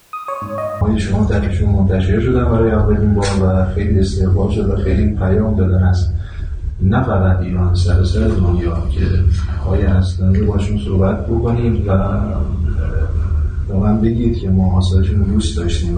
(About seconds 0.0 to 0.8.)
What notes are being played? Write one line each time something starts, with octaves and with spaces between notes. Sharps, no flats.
D#6
C#5
G#2
D#5